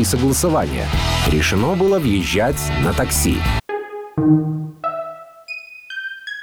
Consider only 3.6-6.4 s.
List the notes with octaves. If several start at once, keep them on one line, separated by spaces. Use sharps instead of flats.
G#4
D#3
E5
D#7
G6
G#6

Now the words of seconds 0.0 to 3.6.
согласования? Решено было въезжать на такси.